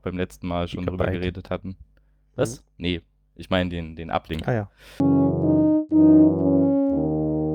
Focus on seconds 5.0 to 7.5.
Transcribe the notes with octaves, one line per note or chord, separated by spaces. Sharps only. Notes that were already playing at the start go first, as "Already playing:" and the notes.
Already playing: F#2 C#3 E3 C#4
D#4
F#2 E3 D#4
C#4
D#2 D#3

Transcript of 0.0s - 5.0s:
beim letzten Mal schon drüber Gigabyte. geredet hatten. Was? Nee, ich meine den, den Uplink. Ah ja.